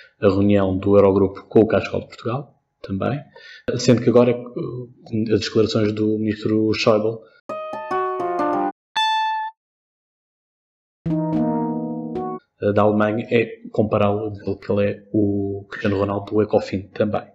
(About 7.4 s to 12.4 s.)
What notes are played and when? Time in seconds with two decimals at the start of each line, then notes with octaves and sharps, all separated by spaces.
7.49 D#5
7.73 A5
7.91 F#4
8.20 F3
8.39 D4
8.53 G3
8.97 A5
11.06 E3 D#4
11.33 A#3 B3 D#4
12.15 F#4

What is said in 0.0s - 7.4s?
a reunião do Eurogrupo com o Cascal de Portugal, também, sendo que agora eh, as declarações do ministro Schäuble